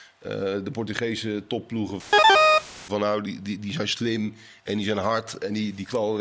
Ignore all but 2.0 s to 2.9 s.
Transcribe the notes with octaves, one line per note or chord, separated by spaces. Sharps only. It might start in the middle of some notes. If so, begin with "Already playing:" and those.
G#4
D#5
A5
G4
D#5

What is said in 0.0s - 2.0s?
eh, de Portugese topploegen.